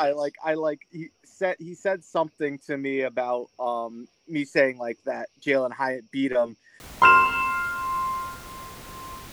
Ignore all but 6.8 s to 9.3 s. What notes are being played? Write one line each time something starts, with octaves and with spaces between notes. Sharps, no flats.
C6 F6 E7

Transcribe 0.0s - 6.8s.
I like, I like. He said he said something to me about um me saying like that Jalin Hyatt beat him.